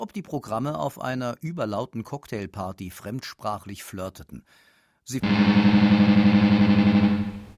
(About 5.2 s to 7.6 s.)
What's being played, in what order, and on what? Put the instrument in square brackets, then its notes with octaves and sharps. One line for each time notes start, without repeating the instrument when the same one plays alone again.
[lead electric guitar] G2 G#3